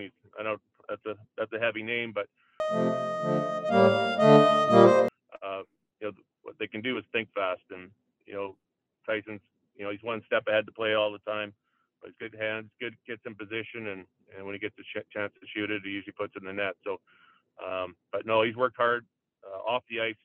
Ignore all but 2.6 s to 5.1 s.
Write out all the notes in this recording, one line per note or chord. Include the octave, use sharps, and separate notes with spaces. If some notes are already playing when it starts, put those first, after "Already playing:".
Already playing: D#5
C3 F3 A3
D3 F3 A3
D#5
A2 G3 A#3 F5
D3 A3 D#5
A#2 G3 A#3 D#5
C5